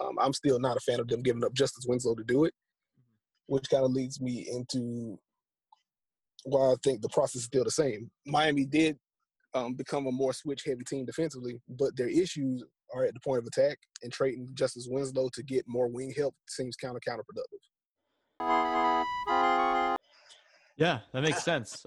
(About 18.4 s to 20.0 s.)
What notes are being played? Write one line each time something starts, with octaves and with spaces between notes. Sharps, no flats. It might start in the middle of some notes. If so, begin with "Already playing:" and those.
Already playing: B3 E4 G#4
C6
B5
C6
B5
C4 F4 G#4 B5
C6
C#6
C6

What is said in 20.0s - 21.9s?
Yeah, that makes sense.